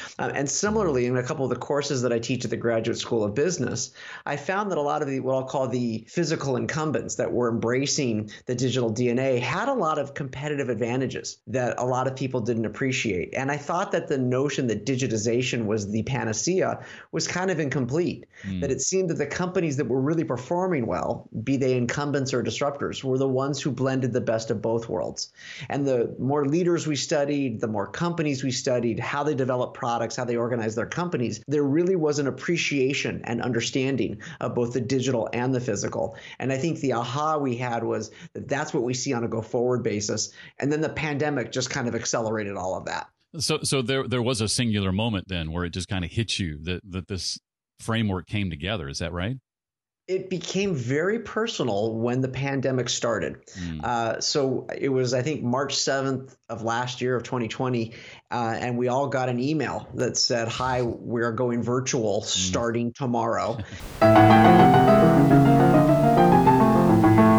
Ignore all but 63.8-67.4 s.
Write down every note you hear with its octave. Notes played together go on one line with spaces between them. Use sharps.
A2 E5
A2 F#5
A3 G5
F3 F#5
C3 F#5
C3 F#5
G#3 E5
E3
C#3
C#3
A#3 F5
F3 F#5
D3 D#5
D3 E5
A#3 F5
F3 G5
C3 G#5
C3 A5
A3
F3
A2
A2
A3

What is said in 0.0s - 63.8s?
Um, and similarly, in a couple of the courses that I teach at the Graduate School of Business, I found that a lot of the what I'll call the physical incumbents that were embracing the digital DNA had a lot of competitive advantages that a lot of people didn't appreciate. And I thought that the notion that digitization was the panacea was kind of incomplete. Mm. That it seemed that the companies that were really performing well, be they incumbents or disruptors were the ones who blended the best of both worlds. And the more leaders we studied, the more companies we studied, how they develop products, how they organize their companies, there really was an appreciation and understanding of both the digital and the physical. And I think the aha we had was that that's what we see on a go forward basis. And then the pandemic just kind of accelerated all of that. So, so there, there was a singular moment then where it just kind of hit you that, that this framework came together. Is that right? It became very personal when the pandemic started. Mm. Uh, so it was, I think, March 7th of last year of 2020, uh, and we all got an email that said, Hi, we're going virtual mm. starting tomorrow.